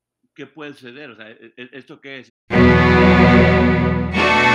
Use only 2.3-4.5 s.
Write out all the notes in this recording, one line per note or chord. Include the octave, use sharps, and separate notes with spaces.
E2 B2 F#3 B3
B2 A3 D4 F#4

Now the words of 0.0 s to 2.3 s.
qué puede suceder, o sea, e, e, ¿esto qué es?